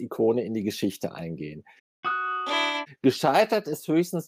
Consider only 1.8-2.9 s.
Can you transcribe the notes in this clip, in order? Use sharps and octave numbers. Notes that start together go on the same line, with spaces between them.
F#4 D#6 F#6
D4 E4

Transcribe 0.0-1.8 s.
Ikone in die Geschichte eingehen.